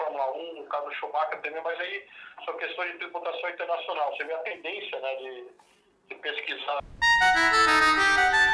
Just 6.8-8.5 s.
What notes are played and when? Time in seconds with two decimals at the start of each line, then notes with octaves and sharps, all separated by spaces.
7.02 A#5
7.21 F#5
7.36 E4
7.52 A4
7.67 D#4
7.81 D#4
7.98 G4
8.17 F#5
8.33 A5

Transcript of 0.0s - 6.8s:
Fórmula 1, no caso do Schumacher também, mas aí são questões de tributação internacional. Você vê a tendência né, de, de pesquisar